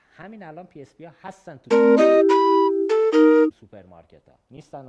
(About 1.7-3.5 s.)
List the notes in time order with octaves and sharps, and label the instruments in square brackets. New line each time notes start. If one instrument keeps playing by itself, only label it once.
[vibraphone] A3 C4 D5 [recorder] A#4
[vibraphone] E4 G4 [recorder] D#5
[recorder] B5
A4
[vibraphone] D#4 [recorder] A#4